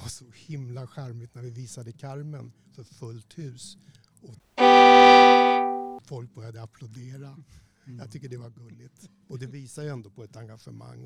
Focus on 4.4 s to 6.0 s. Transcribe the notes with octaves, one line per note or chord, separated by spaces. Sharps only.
B3 G4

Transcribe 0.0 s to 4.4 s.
var så himla charmigt när vi visade Carmen för fullt hus och